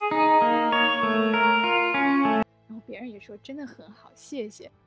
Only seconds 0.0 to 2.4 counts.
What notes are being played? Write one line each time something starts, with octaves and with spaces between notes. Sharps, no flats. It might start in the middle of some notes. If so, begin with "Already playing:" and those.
Already playing: G#4
D#4
A#3
C#5
A3
A#4
F4
C#4
A3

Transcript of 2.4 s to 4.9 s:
然后别人也说真的很好，谢谢。